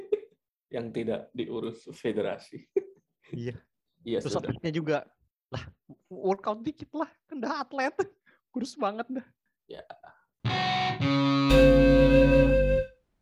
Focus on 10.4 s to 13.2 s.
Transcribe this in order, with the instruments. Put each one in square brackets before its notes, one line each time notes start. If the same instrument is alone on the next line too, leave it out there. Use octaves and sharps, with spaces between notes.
[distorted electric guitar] C2 F#4
C#3
[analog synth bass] G1 [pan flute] C5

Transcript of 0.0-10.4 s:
yang tidak diurus federasi. Iya. Iya Terus sudah. atletnya juga lah workout dikit lah kan dah atlet kurus banget dah Ya